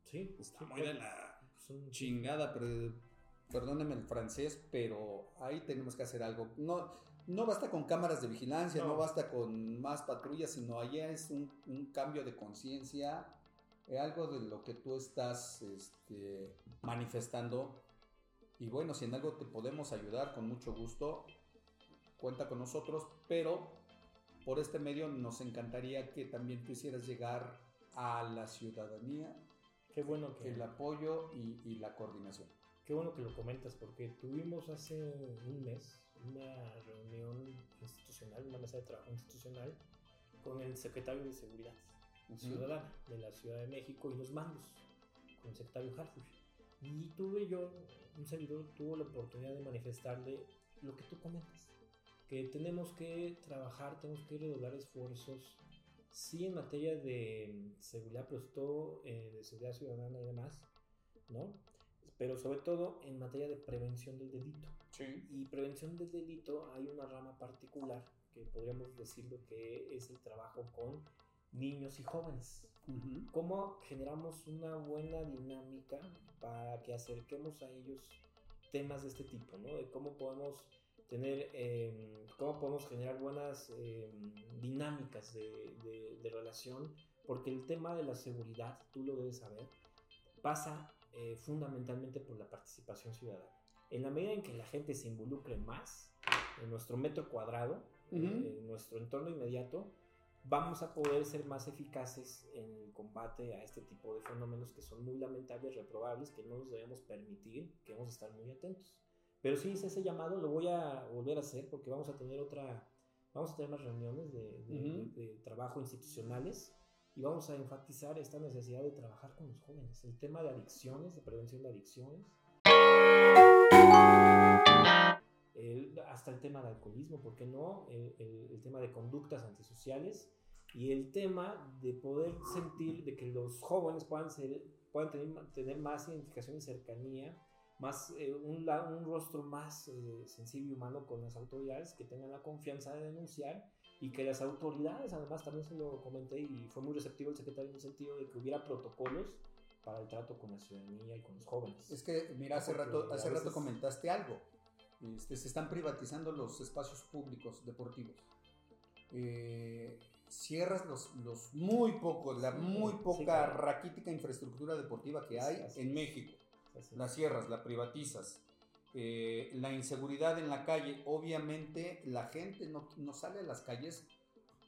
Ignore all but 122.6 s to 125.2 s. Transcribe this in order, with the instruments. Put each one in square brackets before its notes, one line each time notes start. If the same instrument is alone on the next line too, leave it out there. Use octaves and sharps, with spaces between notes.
[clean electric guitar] G3 C#4 C#5 [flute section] A#4 [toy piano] D#5
[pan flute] F#4 [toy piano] F#5
[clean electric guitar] G2 [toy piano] F4 F#4 [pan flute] F#5
[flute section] G4 G#4 [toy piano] G#5 C#6
[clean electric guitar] D#2 G#2 D5
F3 G3 D#4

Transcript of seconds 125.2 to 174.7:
el- hasta el tema de alcoholismo, ¿por qué no? El, el- el tema de conductas antisociales y el tema de poder sentir de que los jóvenes puedan, ser, puedan tener, tener más identificación y cercanía, más, eh, un, un rostro más eh, sensible y humano con las autoridades, que tengan la confianza de denunciar y que las autoridades, además también se lo comenté y fue muy receptivo el secretario en el sentido de que hubiera protocolos para el trato con la ciudadanía y con los jóvenes. Es que, mira, hace Porque rato, hace rato veces- comentaste algo. Este, se están privatizando los espacios públicos deportivos. Eh, cierras los, los muy pocos, la Sí, muy sí, poca claro. raquítica infraestructura deportiva que hay Así en. México. La cierras, la privatizas. Eh, la inseguridad en la calle, obviamente la gente no, no sale a las calles